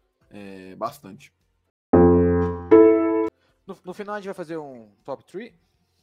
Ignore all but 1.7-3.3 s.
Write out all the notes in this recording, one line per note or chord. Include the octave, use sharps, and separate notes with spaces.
F2
E4 A4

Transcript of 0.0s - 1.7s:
é, bastante.